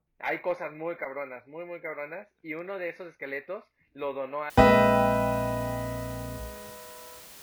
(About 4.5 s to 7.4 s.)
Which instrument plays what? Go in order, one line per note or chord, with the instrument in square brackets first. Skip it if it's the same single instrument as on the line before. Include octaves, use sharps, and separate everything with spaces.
[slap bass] A#1 C4 [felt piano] G#3 A#3 G5 [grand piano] B4 D#5 E5